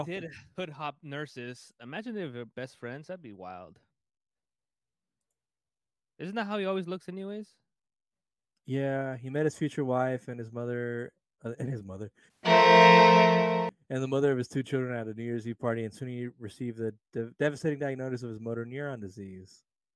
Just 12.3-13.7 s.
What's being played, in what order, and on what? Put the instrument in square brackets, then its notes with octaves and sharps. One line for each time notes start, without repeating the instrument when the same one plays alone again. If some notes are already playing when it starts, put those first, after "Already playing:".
[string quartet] F3 A3 E5 [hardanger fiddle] A#4 C5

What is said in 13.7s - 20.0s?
and the mother of his two children at a New Year's Eve party, and soon he received the de- devastating diagnosis of his motor neuron disease.